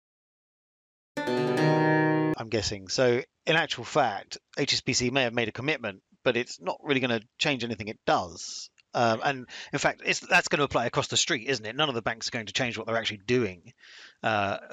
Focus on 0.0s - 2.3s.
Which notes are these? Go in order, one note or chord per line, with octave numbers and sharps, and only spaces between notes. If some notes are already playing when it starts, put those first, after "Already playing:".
D4
B2
D3
G3
D#3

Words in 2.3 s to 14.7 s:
I'm guessing. So, in actual fact, HSBC may have made a commitment, but it's not really going to change anything it does. Um, and in fact, that's going to apply across the street, isn't it? None of the banks are going to change what they're actually doing uh,